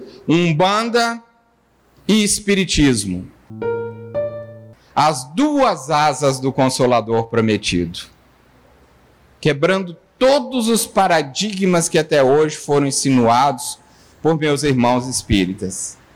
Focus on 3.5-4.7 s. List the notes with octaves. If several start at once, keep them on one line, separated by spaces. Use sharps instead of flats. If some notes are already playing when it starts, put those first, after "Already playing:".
Already playing: A2
A#4
D5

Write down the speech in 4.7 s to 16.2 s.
as duas asas do Consolador prometido, quebrando todos os paradigmas que até hoje foram insinuados por meus irmãos espíritas,